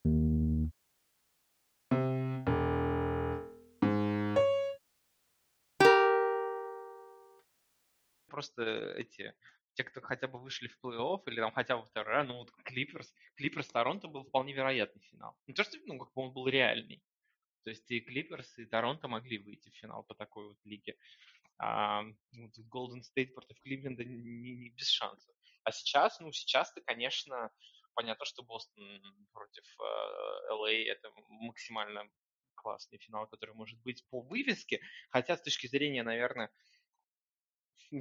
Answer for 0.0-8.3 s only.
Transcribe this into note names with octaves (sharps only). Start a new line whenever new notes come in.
D#2
C3
E1
G#2
C#5
G4 A#4